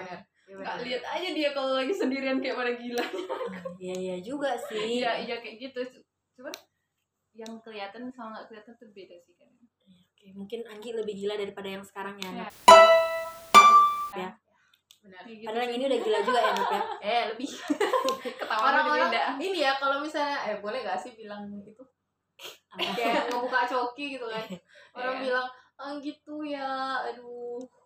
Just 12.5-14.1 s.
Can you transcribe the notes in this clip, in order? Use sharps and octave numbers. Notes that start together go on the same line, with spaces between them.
E5 B5
D6